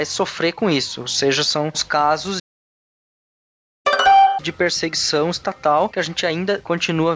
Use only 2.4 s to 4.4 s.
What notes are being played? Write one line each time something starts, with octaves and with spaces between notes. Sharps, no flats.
D5
G6
F#6
G5